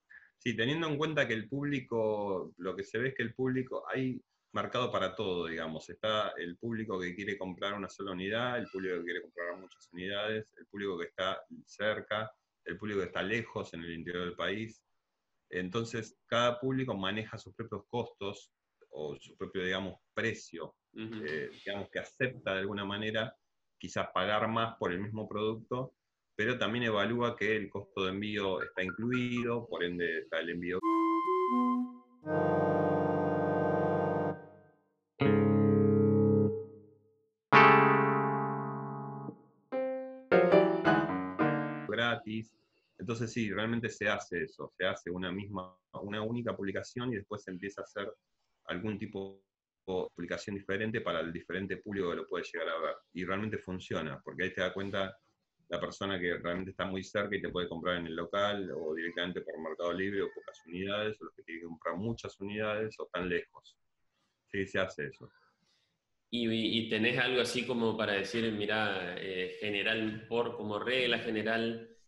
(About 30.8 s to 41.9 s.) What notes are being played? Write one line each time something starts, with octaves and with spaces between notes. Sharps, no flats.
E4 C6
F#4
B3
G2 D3 D#3 F3 D#4
G#2 C#3 A4
C#3 G#3 A3 G4 A4
C4
F3 F#3 F4 A#4 C5 C#5
E3 F#3 G4 D5
D2 E3 G#3 D#4 G#5 F#6
F#2
D3 A#3 D#4